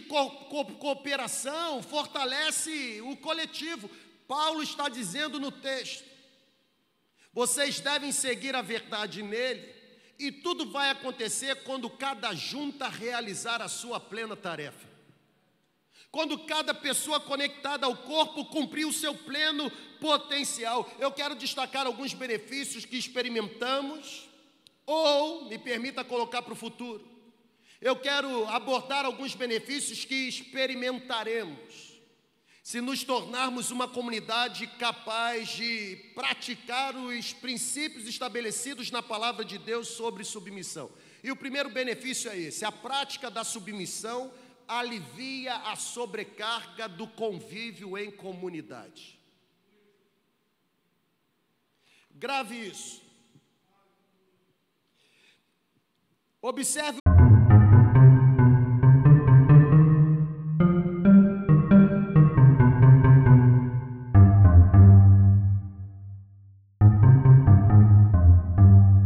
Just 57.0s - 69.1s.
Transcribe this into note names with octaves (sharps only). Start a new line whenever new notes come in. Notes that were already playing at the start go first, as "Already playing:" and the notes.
F2
B2
G#2
G#2
B2
C3
B2
C3
D3
C3
D3
D#3
F3
G3
D#3
G3
D#3
C3
B2
C3
C3
B2
G2
F2
G2
G#2
C3
C3
G2
G#2
F2
G2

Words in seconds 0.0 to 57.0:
co co cooperação fortalece o coletivo. Paulo está dizendo no texto: vocês devem seguir a verdade nele, e tudo vai acontecer quando cada junta realizar a sua plena tarefa. Quando cada pessoa conectada ao corpo cumprir o seu pleno potencial. Eu quero destacar alguns benefícios que experimentamos, ou me permita colocar para o futuro eu quero abordar alguns benefícios que experimentaremos se nos tornarmos uma comunidade capaz de praticar os princípios estabelecidos na palavra de Deus sobre submissão. E o primeiro benefício é esse: a prática da submissão alivia a sobrecarga do convívio em comunidade. Grave isso. Observe